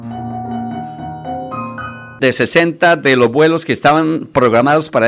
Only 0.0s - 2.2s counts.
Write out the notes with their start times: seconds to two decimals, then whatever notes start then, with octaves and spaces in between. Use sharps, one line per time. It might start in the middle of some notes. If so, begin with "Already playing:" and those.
Already playing: A#2
0.11 F#5
0.18 A#2
0.30 F#5
0.45 A#3
0.51 F#5
0.71 D#3 F#5
0.98 D#3 F#5
1.25 C4 F#5
1.51 A#2 C6 D#6
1.78 A#2 D#6 F#6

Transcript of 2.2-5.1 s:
de 60 de los vuelos que estaban programados para